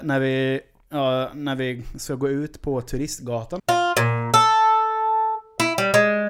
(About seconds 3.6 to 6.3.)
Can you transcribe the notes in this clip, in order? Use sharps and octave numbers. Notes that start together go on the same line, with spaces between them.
F4
A#2
A4
E4
G3
G#3